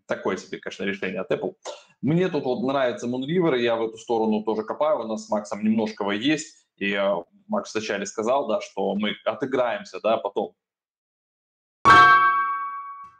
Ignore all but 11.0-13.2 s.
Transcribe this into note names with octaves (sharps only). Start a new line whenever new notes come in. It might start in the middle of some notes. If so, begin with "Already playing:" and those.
C#6 E6 G6